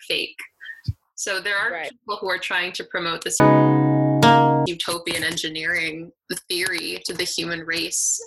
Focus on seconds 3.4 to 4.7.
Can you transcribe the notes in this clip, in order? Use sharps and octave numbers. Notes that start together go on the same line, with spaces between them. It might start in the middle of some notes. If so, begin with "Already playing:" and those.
Already playing: C#3 G#3 B3 D#4 F#4
A#3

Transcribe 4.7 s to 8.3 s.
utopian engineering theory to the human race